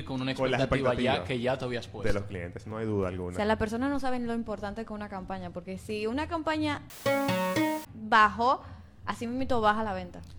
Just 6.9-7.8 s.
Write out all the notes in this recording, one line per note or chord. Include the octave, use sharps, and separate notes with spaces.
C#4
F#3
D#4